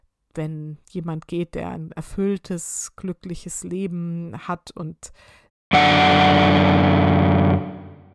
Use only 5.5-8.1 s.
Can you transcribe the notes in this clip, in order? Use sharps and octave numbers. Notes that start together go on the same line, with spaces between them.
F#2 D3 D5 F#5